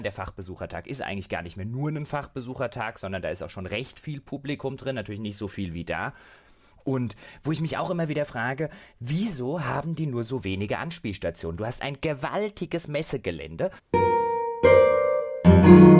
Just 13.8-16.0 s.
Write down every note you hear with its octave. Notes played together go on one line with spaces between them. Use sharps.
A#4
A#4 C5 D5
F2 G3
D#3 F#3 G#3 F4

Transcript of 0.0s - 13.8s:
Der Fachbesuchertag ist eigentlich gar nicht mehr nur ein Fachbesuchertag, sondern da ist auch schon recht viel Publikum drin, natürlich nicht so viel wie da. Und wo ich mich auch immer wieder frage, wieso haben die nur so wenige Anspielstationen? Du hast ein gewaltiges Messegelände.